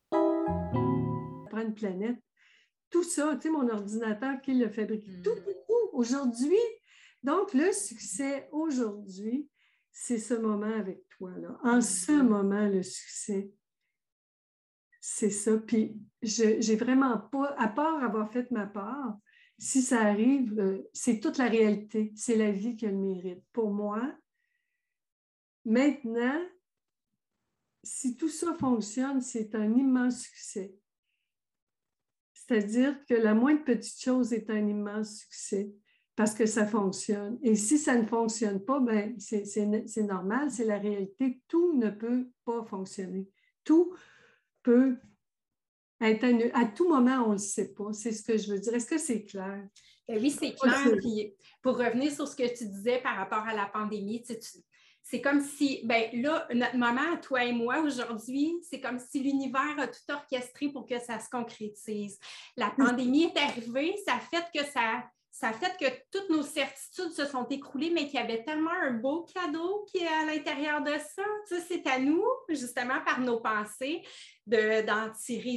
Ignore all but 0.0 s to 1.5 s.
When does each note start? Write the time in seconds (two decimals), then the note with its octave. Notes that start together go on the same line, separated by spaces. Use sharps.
0.12 E4 G4 D#5 E5 G#5 B5
0.46 F2 F3 G#5
0.72 A#2 D#3 C4 F#4 B5